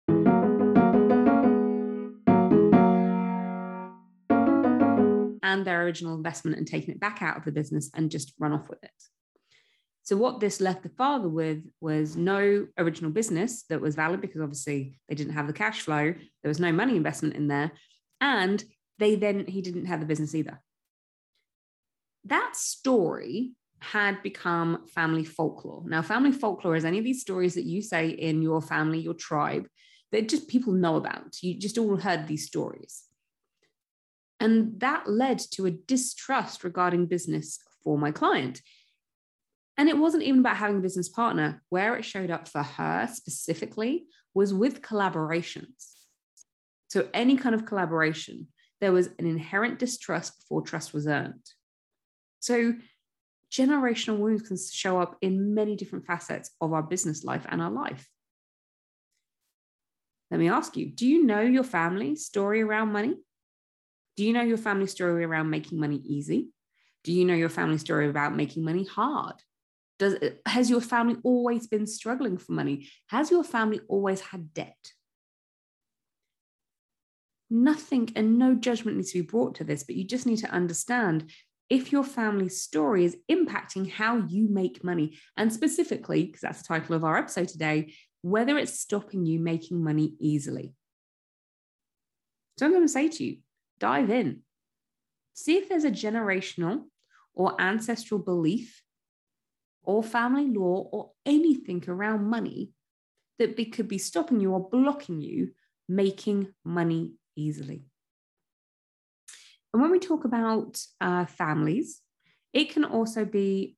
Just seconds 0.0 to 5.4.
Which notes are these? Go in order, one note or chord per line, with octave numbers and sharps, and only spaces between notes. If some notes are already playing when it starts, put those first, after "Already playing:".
E3 G#3
F#3 A#3
G#3 B3
G#3 B3
F#3 A#3
G#3 B3
G#3 B3
A#3 C#4
G#3 B3
F#3 A#3
E3 G#3
F#3 A#3
A#3 C#4
C#4 E4
B3 D#4
A#3 C#4
G#3 B3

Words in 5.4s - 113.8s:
and their original investment and taken it back out of the business and just run off with it. So, what this left the father with was no original business that was valid because obviously they didn't have the cash flow, there was no money investment in there. And they then, he didn't have the business either. That story had become family folklore. Now, family folklore is any of these stories that you say in your family, your tribe, that just people know about. You just all heard these stories. And that led to a distrust regarding business for my client. And it wasn't even about having a business partner. Where it showed up for her specifically was with collaborations. So, any kind of collaboration, there was an inherent distrust before trust was earned. So, generational wounds can show up in many different facets of our business life and our life. Let me ask you do you know your family story around money? Do you know your family story around making money easy? Do you know your family story about making money hard? Does, has your family always been struggling for money? Has your family always had debt? Nothing and no judgment needs to be brought to this, but you just need to understand if your family story is impacting how you make money. And specifically, because that's the title of our episode today, whether it's stopping you making money easily. So I'm going to say to you dive in. See if there's a generational or ancestral belief or family lore or anything around money that be, could be stopping you or blocking you making money easily. And when we talk about uh, families, it can also be